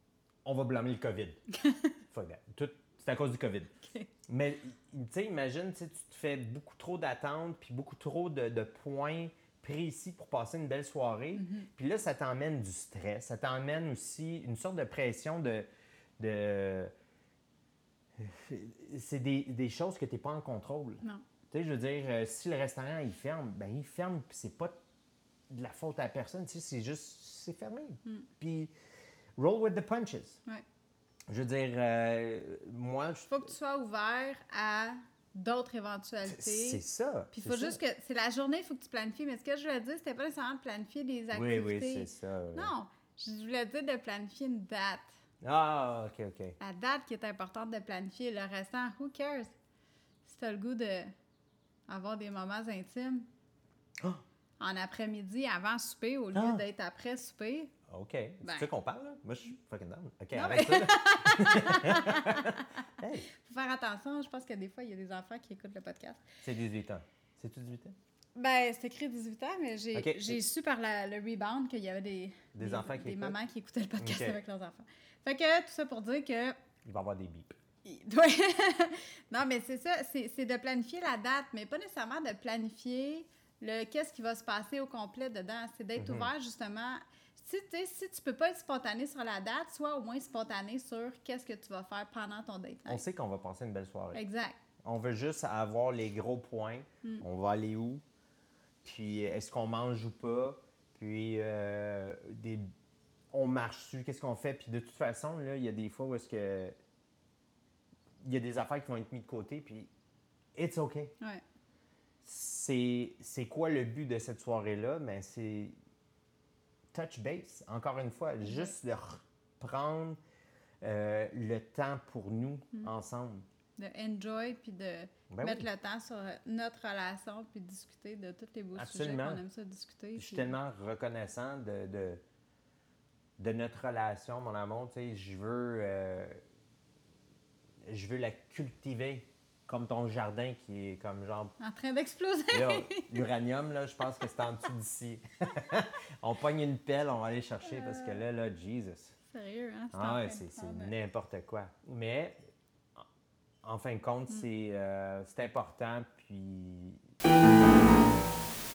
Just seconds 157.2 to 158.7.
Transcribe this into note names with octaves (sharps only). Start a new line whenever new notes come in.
E3 G5
A2
A#1
A#1
A#5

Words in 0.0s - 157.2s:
On va blâmer le COVID. Fuck that. Tout, c'est à cause du COVID. Mais, tu sais, imagine, tu te fais beaucoup trop d'attentes, puis beaucoup trop de, points précis pour passer une belle soirée. Mm-hmm. Puis là, ça t'emmène du stress. Ça t'emmène aussi une sorte de pression de. de... C'est des, choses que tu n'es pas en contrôle. Non. Tu sais, je veux dire, euh, si le restaurant, il ferme, ben il ferme, puis c'est pas de la faute à personne, tu sais, c'est juste, c'est fermé. Mm. Puis, roll with the punches. Ouais. Je veux dire, euh, moi. Il faut que tu sois ouvert à d'autres éventualités. C'est ça. Puis il faut juste que. C'est la journée, il faut que tu planifies. Mais ce que je voulais dire, c'était pas nécessairement de planifier des activités. Oui, oui, c'est ça. Non, je voulais dire de planifier une date. Ah, OK, OK. La date qui est importante de planifier. Le restant, who cares? Si tu as le goût de avoir des moments intimes. Oh. En après-midi, avant souper, au lieu ah. d'être après souper, OK. C'est ben. ça qu'on parle, là? Moi, je suis fucking down. OK, arrête ça, hey. Faut faire attention. Je pense que des fois, il y a des enfants qui écoutent le podcast. C'est 18 ans. C'est-tu 18 ans? Ben, c'est écrit 18 ans, mais j'ai su par le rebound qu'il y avait des, des, enfants qui des mamans qui écoutaient le podcast avec leurs enfants. Fait que tout ça pour dire que. Il va y avoir des bips. non, mais c'est ça, c'est de planifier la date, mais pas nécessairement de planifier le qu'est-ce qui va se passer au complet dedans. C'est d'être mhm. ouvert justement si, si tu peux pas être spontané sur la date, sois au moins spontané sur qu'est-ce que tu vas faire pendant ton date On sait qu'on va passer une belle soirée. Exact. On veut juste avoir les gros points. Hmm. On va aller où? Puis est-ce qu'on mange ou pas? Puis euh, des... on marche dessus, qu'est-ce qu'on fait? Puis de toute façon, là, il y a des fois où est-ce que il y a des affaires qui vont être mises de côté, puis it's OK. Ouais. C'est quoi le but de cette soirée-là? Ben, c'est touch base, encore une fois, juste de reprendre euh, le temps pour nous mm. ensemble. De enjoy, puis de ben mettre le temps sur notre relation, puis discuter de tous les beaux sujets qu'on aime ça discuter. Je suis tellement reconnaissant de, de, notre relation, mon amour. Tu sais, je veux, euh, je veux la cultiver comme ton jardin qui est comme genre. En train d'exploser. L'uranium, là, je pense que c'est en dessous d'ici. on pogne une pelle, on va aller chercher parce que là, là, Jesus. Sérieux, hein? Ah c'est n'importe quoi. Mais, en fin de compte, mm. euh, c'est important, puis